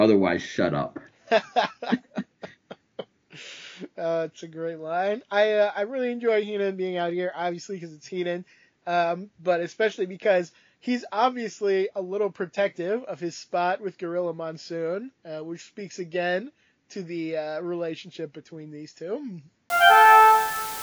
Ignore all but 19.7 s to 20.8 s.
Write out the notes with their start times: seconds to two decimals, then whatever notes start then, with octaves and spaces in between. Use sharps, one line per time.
19.71 F5
19.80 G5
19.90 A4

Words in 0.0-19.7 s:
Otherwise, shut up." uh, it's a great line. I uh, I really enjoy Heenan being out here, obviously because it's Heenan, um, but especially because he's obviously a little protective of his spot with Gorilla Monsoon, uh, which speaks again to the uh, relationship between these two.